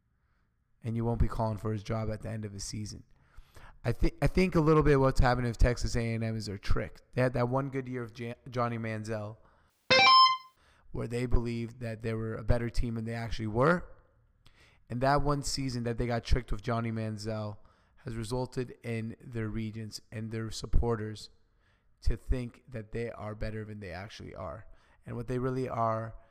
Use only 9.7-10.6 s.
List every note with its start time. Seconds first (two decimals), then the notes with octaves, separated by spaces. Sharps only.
9.91 C5
9.99 G5
10.06 C6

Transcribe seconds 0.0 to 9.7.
And you won't be calling for his job at the end of the season. I think I think a little bit what's happening with Texas A&M is they're tricked. They had that one good year of Jan- Johnny Manziel,